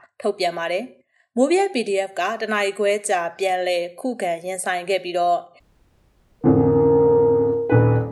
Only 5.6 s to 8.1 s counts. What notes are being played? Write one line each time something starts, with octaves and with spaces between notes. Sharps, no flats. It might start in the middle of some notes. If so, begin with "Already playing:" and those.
A1 F2 D3 A#4
D#1 A#1 B4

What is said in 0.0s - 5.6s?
ထုတ်ပြန်ပါတယ်။ မိုးပြဲ PDF ကတနအီခွဲကြာပြန်လည်ခုခံရင်ဆိုင်ခဲ့ပြီးတော့